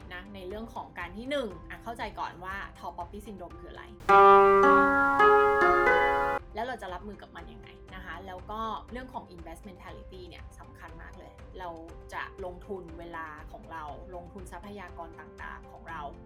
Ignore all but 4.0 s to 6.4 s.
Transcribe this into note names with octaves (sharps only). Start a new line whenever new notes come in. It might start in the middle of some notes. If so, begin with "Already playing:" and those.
G3
C#4
G#4
F4
B4